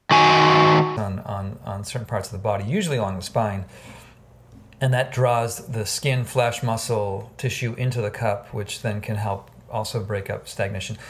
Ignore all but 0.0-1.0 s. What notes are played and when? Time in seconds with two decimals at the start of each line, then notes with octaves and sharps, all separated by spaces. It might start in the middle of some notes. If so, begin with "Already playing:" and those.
0.11 D#3 F#4 G#5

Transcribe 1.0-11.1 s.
on on on certain parts of the body, usually along the spine. And that draws the skin, flesh, muscle, tissue into the cup, which then can help also break up stagnation.